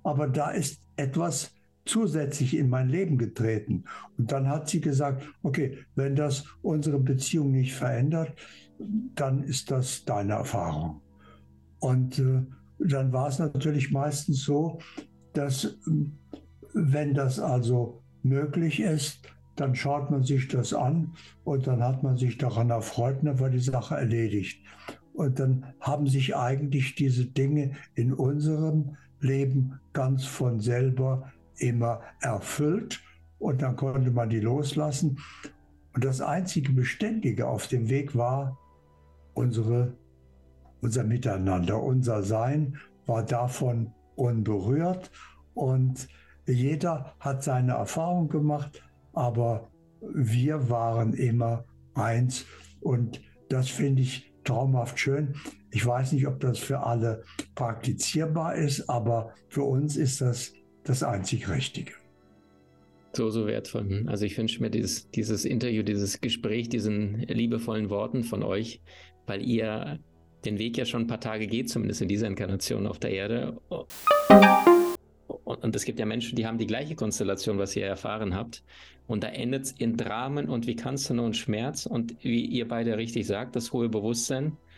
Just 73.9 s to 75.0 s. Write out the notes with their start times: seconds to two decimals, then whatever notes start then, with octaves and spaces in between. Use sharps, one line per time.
74.07 D5 D#6
74.30 G3 G#3 C4 G4 D#5
74.42 G5 G#5 A#5 D6 D7
74.67 F4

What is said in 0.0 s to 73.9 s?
Aber da ist etwas zusätzlich in mein Leben getreten. Und dann hat sie gesagt, okay, wenn das unsere Beziehung nicht verändert, dann ist das deine Erfahrung. Und äh, dann war es natürlich meistens so, dass äh, wenn das also möglich ist, dann schaut man sich das an und dann hat man sich daran erfreut und dann war die Sache erledigt. Und dann haben sich eigentlich diese Dinge in unserem Leben ganz von selber immer erfüllt. Und dann konnte man die loslassen. Und das einzige Beständige auf dem Weg war unsere, unser Miteinander, unser Sein war davon unberührt. Und jeder hat seine Erfahrung gemacht, aber wir waren immer eins. Und das finde ich traumhaft schön. Ich weiß nicht, ob das für alle praktizierbar ist, aber für uns ist das das einzig Richtige. So, so wertvoll. Also ich wünsche mir dieses, dieses Interview, dieses Gespräch, diesen liebevollen Worten von euch, weil ihr den Weg ja schon ein paar Tage geht, zumindest in dieser Inkarnation auf der Erde.